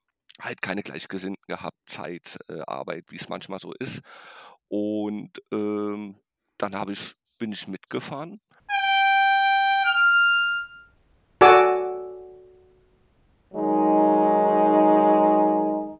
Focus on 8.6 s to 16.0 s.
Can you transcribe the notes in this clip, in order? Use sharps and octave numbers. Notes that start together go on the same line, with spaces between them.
G5
F6
F#4 A4 D5 G#5 D6 E6
D#3 F#3 G#3 D#4